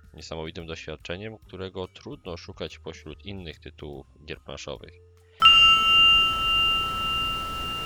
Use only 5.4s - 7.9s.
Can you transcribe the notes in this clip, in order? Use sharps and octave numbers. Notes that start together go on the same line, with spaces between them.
E6 F7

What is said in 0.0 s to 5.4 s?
niesamowitym doświadczeniem, którego trudno szukać pośród innych tytułów gier planszowych.